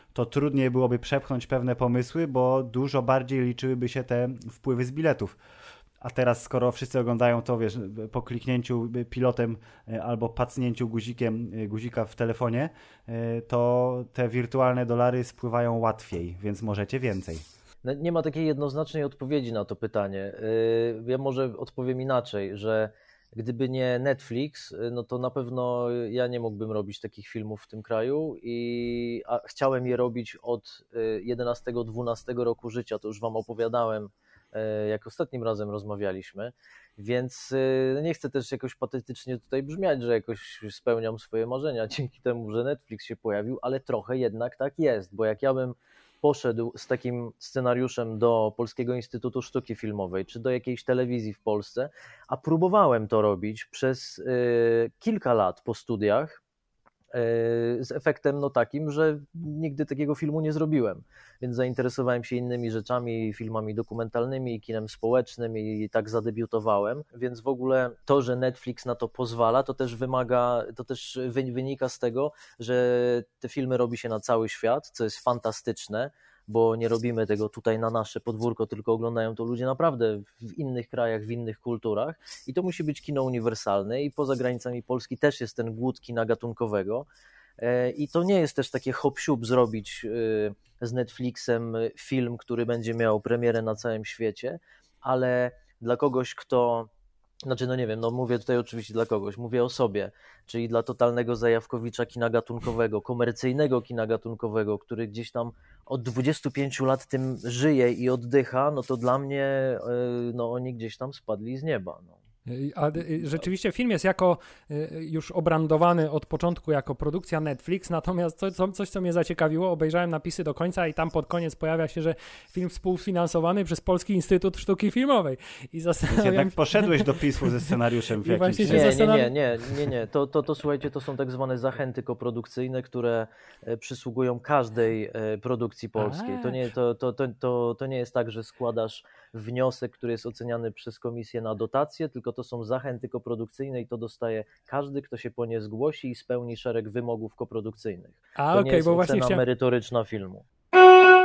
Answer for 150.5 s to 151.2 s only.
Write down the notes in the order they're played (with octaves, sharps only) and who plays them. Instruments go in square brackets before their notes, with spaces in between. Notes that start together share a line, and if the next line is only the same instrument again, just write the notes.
[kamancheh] F#4